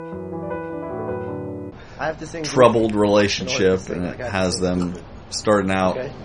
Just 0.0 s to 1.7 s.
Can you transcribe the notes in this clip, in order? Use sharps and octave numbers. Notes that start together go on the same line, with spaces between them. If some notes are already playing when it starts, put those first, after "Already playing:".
Already playing: E3 B4
F#2
E3
D5
E3 B4
E3 D4
E4
A2 F#4
A4
F#2 B4
D3
D3